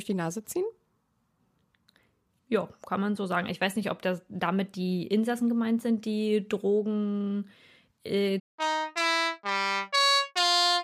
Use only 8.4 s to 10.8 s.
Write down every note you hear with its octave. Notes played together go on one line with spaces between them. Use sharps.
D#4
E4
G3
C#5
F4